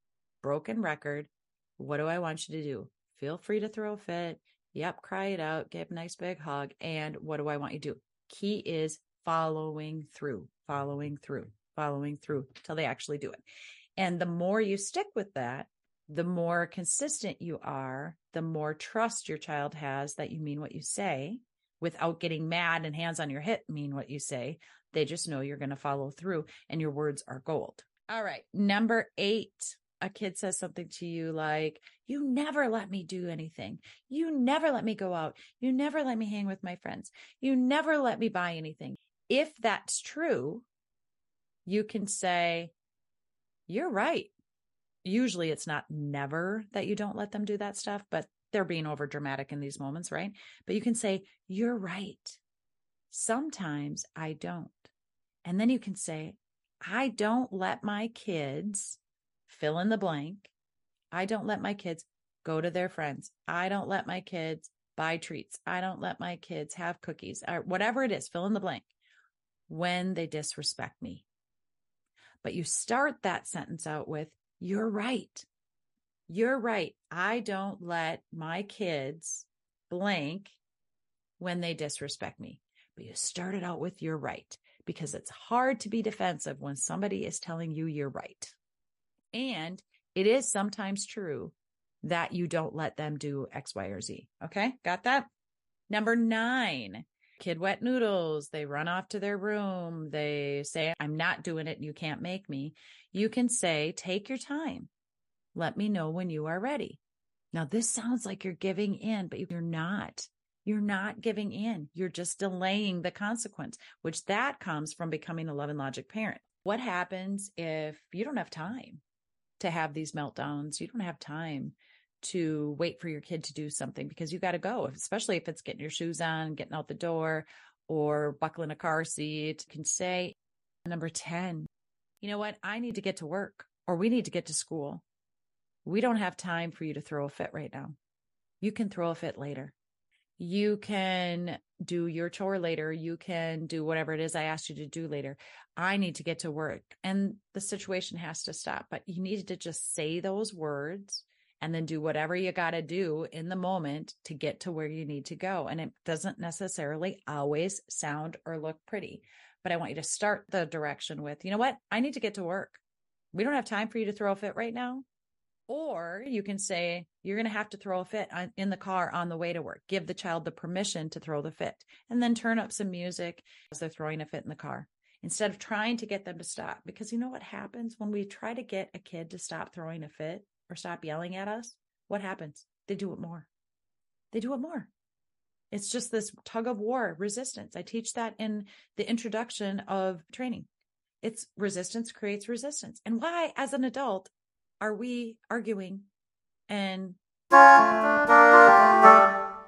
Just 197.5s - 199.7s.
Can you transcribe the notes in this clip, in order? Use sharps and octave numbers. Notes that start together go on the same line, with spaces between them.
C#4 F4 C#5
A3
D4
A#3 D4 A#4
F4
G4
A3
G3 A4